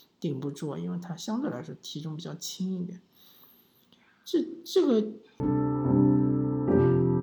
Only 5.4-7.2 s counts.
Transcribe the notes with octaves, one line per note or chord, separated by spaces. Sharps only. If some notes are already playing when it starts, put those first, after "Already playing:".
Already playing: D2 C3 G3 A4
D2 C3 G3
F2 C3 F3 G4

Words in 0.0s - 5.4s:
顶不住，因为他相对来说体重比较轻一点。这这个。